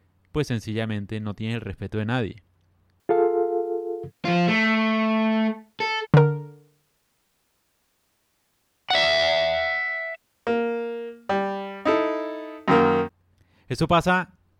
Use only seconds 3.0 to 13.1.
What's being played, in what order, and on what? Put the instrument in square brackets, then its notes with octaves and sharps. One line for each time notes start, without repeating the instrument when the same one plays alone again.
[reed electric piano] F4 G#4 A4 F5
[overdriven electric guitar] F3 F4
A3
A4
[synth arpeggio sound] D3 A#4
[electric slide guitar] E5 F#5
[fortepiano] A#3
G3
D#4 E4 A4
F#2 D#3 A#3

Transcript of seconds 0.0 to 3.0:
pues sencillamente no tienes el respeto de nadie.